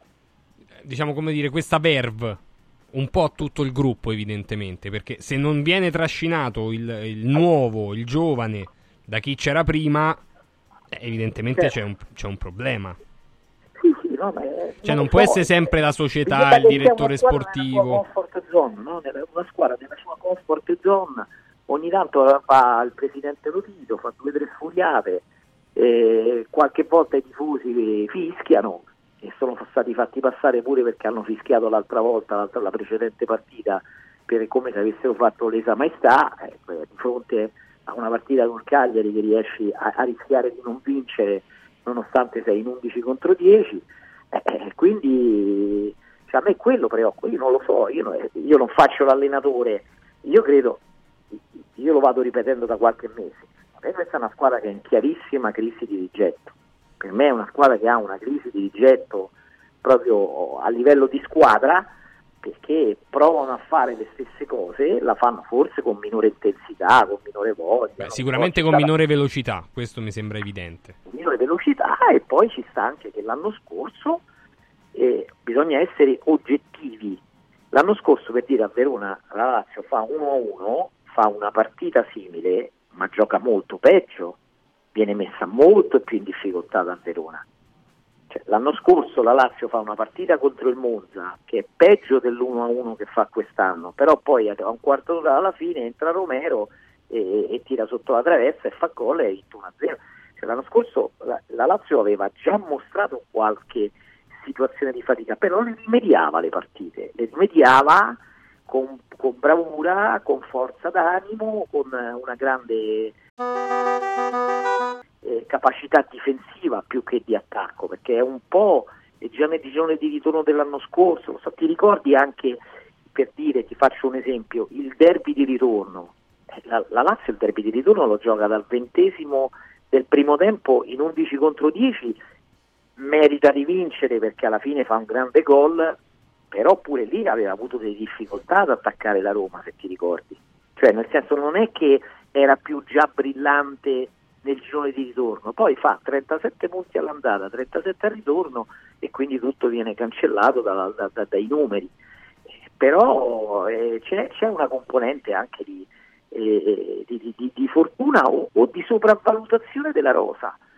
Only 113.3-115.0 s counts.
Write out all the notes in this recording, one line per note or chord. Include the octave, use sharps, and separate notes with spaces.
B3
G4
B3
G4
G4
B3
B3
G4
B4
B3